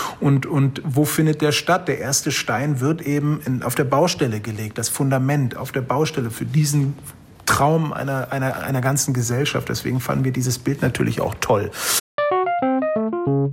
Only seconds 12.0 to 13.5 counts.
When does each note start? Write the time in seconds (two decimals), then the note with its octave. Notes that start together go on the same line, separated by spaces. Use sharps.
12.18 D5
12.31 F#4
12.46 F5
12.62 C4
12.82 D#5
12.96 A3
13.13 F4
13.27 C#3